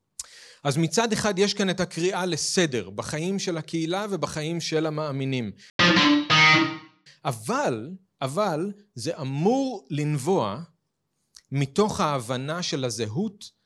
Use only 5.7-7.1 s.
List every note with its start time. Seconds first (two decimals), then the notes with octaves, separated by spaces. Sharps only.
5.80 F3
5.97 D3
6.31 D#3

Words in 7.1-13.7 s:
אבל, אבל זה אמור לנבוע מתוך ההבנה של הזהות